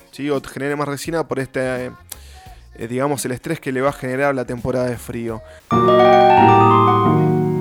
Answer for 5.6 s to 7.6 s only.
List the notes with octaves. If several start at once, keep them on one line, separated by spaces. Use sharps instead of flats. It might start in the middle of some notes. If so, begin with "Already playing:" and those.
A#2 F#3 A#3 F#4 D6
D#5
F#5
G5
F#5
G5
A5
A2 G3 A#3 A#5
D6
D#6
C6
F#5
D#3 F#3 A#3